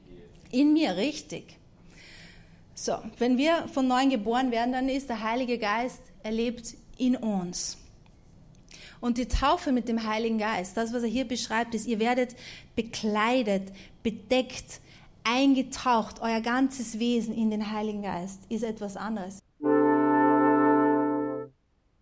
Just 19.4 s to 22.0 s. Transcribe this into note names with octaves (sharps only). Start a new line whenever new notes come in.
C3 D4 A4